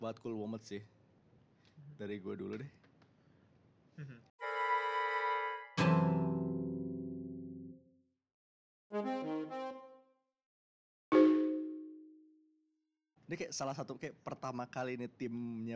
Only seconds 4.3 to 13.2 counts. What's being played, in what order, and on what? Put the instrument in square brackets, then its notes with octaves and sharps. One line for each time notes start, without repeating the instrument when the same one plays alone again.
[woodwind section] A4 A#4 C5 D5 G#5 B5
[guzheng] F#2 C3 E3 E5 G#5 A5
[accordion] G#3
C4
D#3
C4
[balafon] D#4 F#4 G#4 C5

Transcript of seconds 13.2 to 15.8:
Ini kayak salah satu kayak pertama kali ini timnya